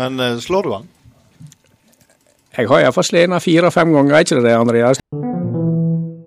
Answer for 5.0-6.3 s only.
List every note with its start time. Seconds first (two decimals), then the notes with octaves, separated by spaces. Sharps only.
5.13 D3
5.23 B3
5.33 F3
5.44 A#2
5.54 E3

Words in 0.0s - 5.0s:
Men eh, slår du han? Jeg har iallfall slena fire-fem ganger, er ikke det det, Andreas?